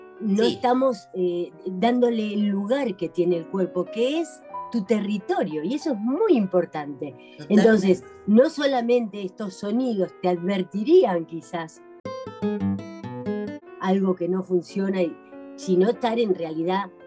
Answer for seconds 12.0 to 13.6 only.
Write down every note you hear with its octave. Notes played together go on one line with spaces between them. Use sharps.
C5
A4
G#3
G2
E4
B2
G#3
D4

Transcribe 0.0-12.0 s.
no estamos eh, dándole el lugar que tiene el cuerpo, que es tu territorio, y eso es muy importante. Entonces, no solamente estos sonidos te advertirían quizás